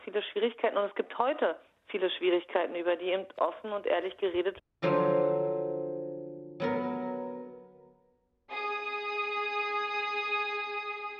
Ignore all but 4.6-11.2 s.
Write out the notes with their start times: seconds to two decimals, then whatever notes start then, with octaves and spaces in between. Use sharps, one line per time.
4.82 D3 F3 F#3 C5
6.60 F#3 B3 A#4
8.51 G#4 D#6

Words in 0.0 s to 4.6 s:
viele Schwierigkeiten und es gibt heute viele Schwierigkeiten, über die eben offen und ehrlich geredet